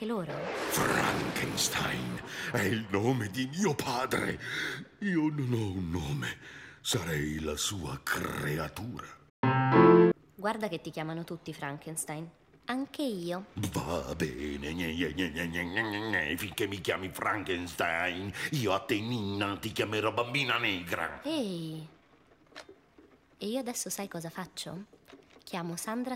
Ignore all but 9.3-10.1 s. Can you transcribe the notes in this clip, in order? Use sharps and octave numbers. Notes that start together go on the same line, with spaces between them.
C3
F3 A3 E4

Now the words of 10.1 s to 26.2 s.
Guarda che ti chiamano tutti Frankenstein. Anche io. Va bene, gne, gne, gne, gne, finché mi chiami Frankenstein, io a te Nina ti chiamerò bambina negra. Ehi. E io adesso sai cosa faccio? Chiamo Sandra